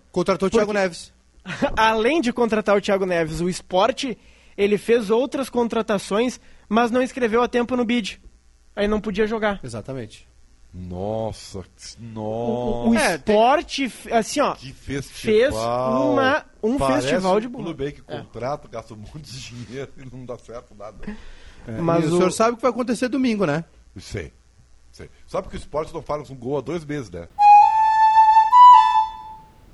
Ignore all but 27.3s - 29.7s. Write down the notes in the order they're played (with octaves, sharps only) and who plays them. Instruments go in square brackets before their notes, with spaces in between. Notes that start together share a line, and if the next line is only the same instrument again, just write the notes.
[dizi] G#5
A5
B5
A5